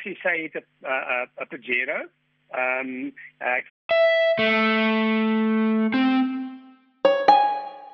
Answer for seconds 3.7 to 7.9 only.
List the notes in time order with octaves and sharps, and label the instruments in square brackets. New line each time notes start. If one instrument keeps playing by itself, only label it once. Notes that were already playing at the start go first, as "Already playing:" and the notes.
[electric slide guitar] E5
A3
C4
[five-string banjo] C#5
G#5